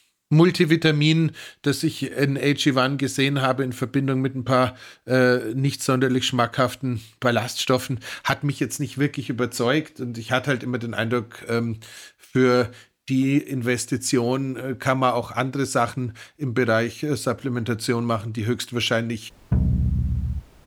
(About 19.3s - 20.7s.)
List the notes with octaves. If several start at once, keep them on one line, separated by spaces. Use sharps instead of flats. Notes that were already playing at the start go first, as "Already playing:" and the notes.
D#1 B1